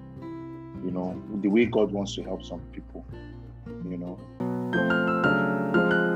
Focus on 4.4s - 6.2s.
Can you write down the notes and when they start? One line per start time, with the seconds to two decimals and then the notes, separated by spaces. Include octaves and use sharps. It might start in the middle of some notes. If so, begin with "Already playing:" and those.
Already playing: B2 F#3 B3
4.73 F3 A3 C4 G6
4.90 F6
5.07 E6
5.24 C#3 F#3 A3 D4 F6
5.74 F3 G#3 C4 F6
5.91 F#6